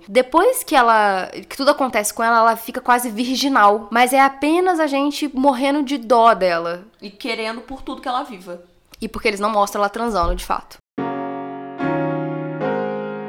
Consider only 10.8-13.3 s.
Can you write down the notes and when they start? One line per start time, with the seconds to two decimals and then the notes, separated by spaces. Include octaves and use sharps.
10.98 C#3 F#3 A#3
11.78 D#3 F#3 C#4 F4
12.61 G#3 C4 F#4 A#4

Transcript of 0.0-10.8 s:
Depois que ela. que tudo acontece com ela, ela fica quase virginal. Mas é apenas a gente morrendo de dó dela. E querendo por tudo que ela viva. E porque eles não mostram ela transando, de fato.